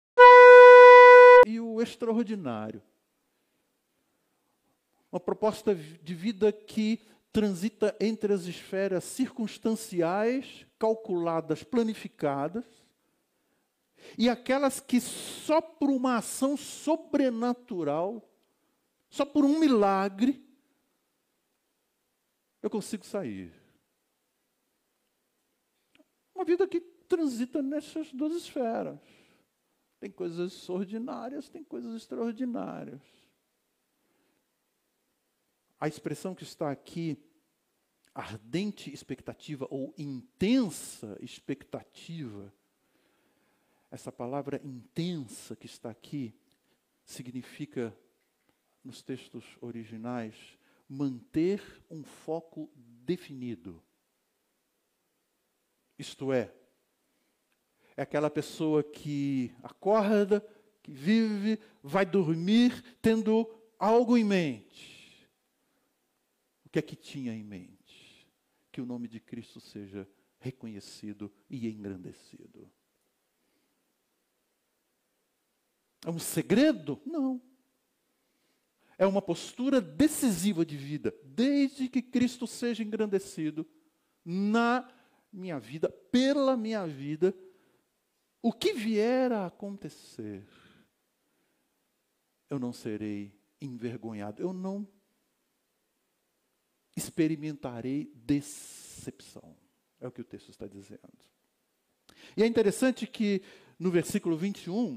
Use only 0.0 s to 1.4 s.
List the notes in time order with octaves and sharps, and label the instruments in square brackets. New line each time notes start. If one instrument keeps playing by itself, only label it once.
[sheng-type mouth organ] B4